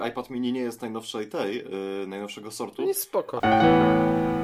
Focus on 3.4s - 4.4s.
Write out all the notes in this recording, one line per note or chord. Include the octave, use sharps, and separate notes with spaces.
A2 F#5
G5
E3 B3 F#5
A2